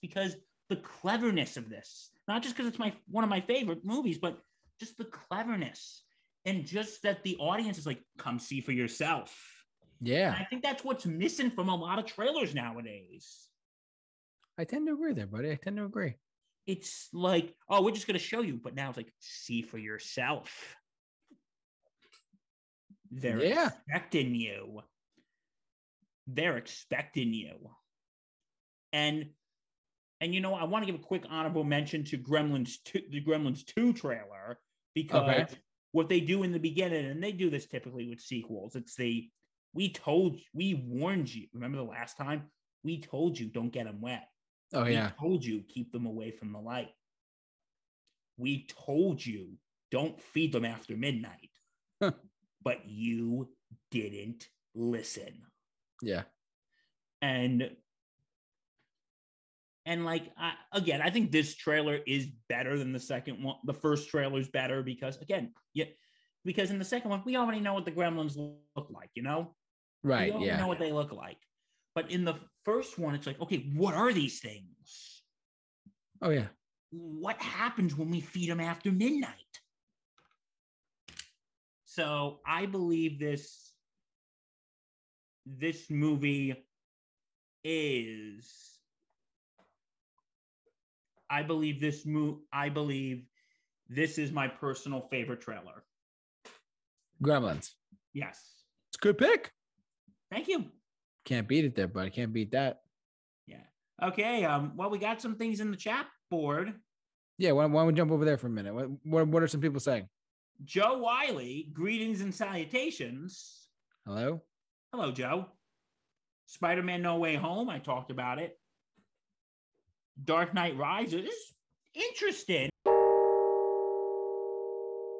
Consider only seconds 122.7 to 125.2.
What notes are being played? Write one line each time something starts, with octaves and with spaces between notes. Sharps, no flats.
G4 A#4 D5 D#5 G#5 A#5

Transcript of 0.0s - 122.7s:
because the cleverness of this not just because it's my one of my favorite movies but just the cleverness and just that the audience is like come see for yourself and Yeah, i think that's what's missing from a lot of trailers nowadays I tend to agree there, buddy. I tend to agree. It's like, oh, we're just going to show you, but now it's like, see for yourself. They're Yeah. expecting you. They're expecting you. And and you know, I want to give a quick honorable mention to Gremlins 2, the Gremlins 2 trailer because Okay. what they do in the beginning, and they do this typically with sequels, it's the we told you, we warned you. Remember the last time? We told you don't get them wet. Oh yeah. We yeah, told you keep them away from the light. We told you don't feed them after midnight. but you didn't listen. yeah, And and like I, again, I think this trailer is better than the second one. The first trailer is better because again, yeah, because in the second one we already know what the gremlins look like, you know? right. we already Yeah, know what they look like. But in the first one, it's like, okay, what are these things? oh yeah. what happens when we feed them after midnight? So I believe this this movie is I believe this mo- I believe this is my personal favorite trailer. Gremlins. Yes. It's a good pick. Thank you. Can't beat it there, buddy. Can't beat that. Yeah. Okay. Um, well, we got some things in the chat board. Yeah. Why, why don't we jump over there for a minute? What, what What are some people saying? Joe Wiley, greetings and salutations. Hello. Hello, Joe. Spider Man No Way Home. I talked about it. Dark Knight Rises. Interesting